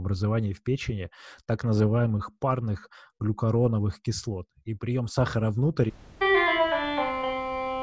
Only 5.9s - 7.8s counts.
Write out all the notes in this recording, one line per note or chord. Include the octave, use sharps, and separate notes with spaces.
G4
F4
E4
E4
D4
C4
C4